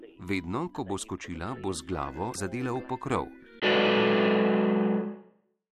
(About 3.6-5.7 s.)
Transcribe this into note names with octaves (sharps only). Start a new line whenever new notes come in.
F#3 G#3 F#4 A4 B4 D5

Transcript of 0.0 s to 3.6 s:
Vedno, ko bo skočila, bo z glavo zadela v pokrov.